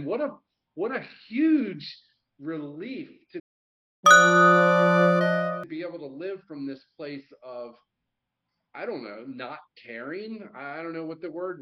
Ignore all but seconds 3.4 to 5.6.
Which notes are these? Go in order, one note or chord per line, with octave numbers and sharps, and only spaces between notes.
F3 D5 D#6 F#6
D#5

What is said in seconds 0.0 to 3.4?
what a what a huge relief to